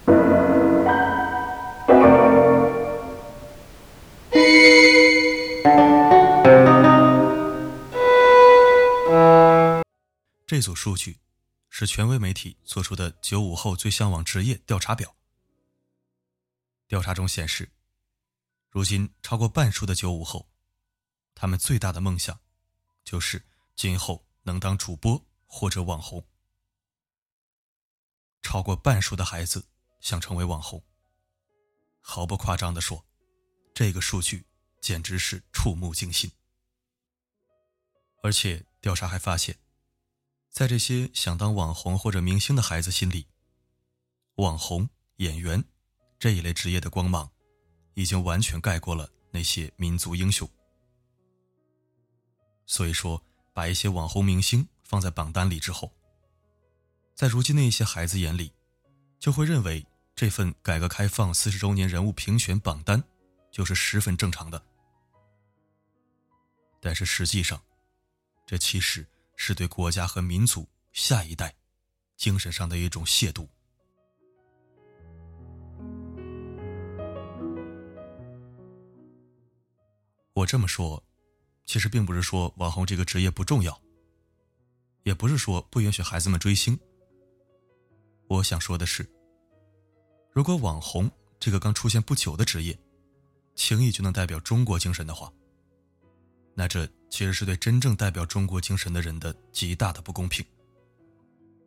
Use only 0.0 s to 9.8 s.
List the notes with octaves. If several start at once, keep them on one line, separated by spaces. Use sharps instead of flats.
F#1 F2 E4 B4 E5
F#5 A#5 B5 G6
C4 F#4 B4 D#5 E5 G#5
F1 A#4 D5 F5 C#6 D7
D#4 B4 C7 C#7
D3
D4
F#4
C3
D#4
D#4
B4
E3